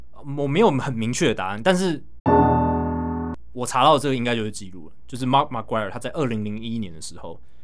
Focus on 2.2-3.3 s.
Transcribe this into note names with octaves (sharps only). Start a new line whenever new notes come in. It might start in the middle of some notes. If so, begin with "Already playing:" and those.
E2 B2 G#3 D4 A5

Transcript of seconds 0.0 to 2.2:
我没有很明确的答案，但是